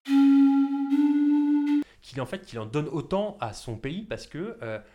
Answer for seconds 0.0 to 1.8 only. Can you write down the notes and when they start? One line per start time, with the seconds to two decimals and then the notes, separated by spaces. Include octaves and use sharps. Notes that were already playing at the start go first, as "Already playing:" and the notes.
0.07 C#4
0.90 D4
1.66 D4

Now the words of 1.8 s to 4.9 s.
qu'il en, fait, qu'il en donne autant à son pays parce que...